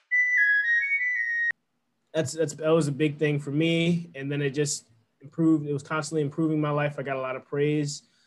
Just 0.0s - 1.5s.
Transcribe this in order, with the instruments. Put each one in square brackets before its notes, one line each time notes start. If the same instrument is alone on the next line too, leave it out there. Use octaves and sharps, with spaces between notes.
[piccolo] B6
G#6
A#6
C#7
B6
A#6